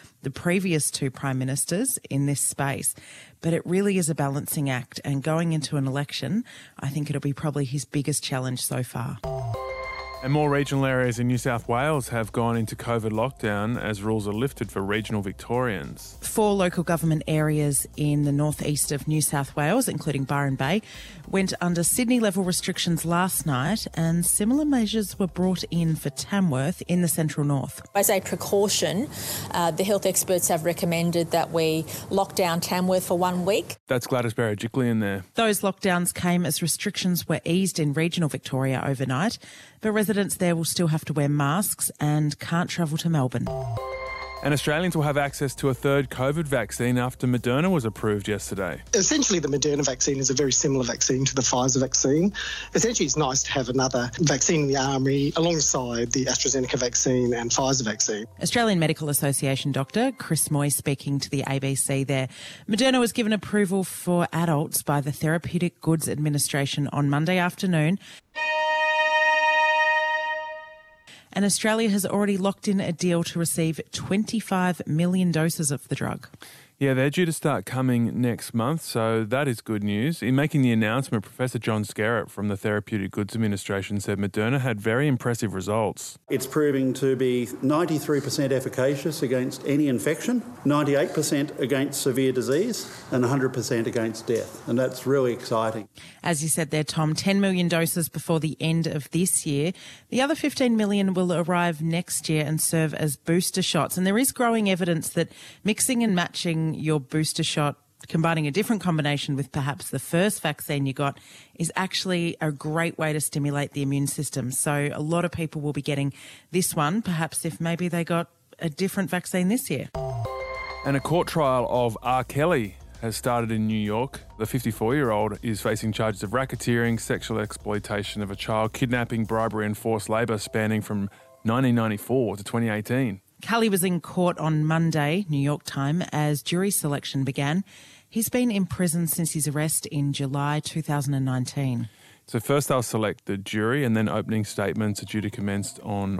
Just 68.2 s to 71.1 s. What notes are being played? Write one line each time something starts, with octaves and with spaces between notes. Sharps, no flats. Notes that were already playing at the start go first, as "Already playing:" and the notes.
D#5 A#5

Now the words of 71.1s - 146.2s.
and Australia has already locked in a deal to receive 25 million doses of the drug. Yeah, they're due to start coming next month, so that is good news. In making the announcement, Professor John Skerritt from the Therapeutic Goods Administration said Moderna had very impressive results. It's proving to be 93% efficacious against any infection, 98% against severe disease, and 100% against death. And that's really exciting. As you said there, Tom, 10 million doses before the end of this year. The other 15 million will arrive next year and serve as booster shots. And there is growing evidence that mixing and matching your booster shot combining a different combination with perhaps the first vaccine you got is actually a great way to stimulate the immune system. So a lot of people will be getting this one, perhaps if maybe they got a different vaccine this year. And a court trial of R. Kelly has started in New York. The 54 year old is facing charges of racketeering, sexual exploitation of a child, kidnapping, bribery, and forced labour spanning from 1994 to 2018. Kelly was in court on Monday, New York time, as jury selection began. He's been in prison since his arrest in July 2019. So first they'll select the jury and then opening statements are due to commence on